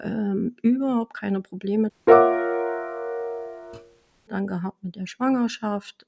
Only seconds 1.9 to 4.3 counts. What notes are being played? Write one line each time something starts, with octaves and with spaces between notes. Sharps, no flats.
F4 A#4 C#5 E5 F#5 D6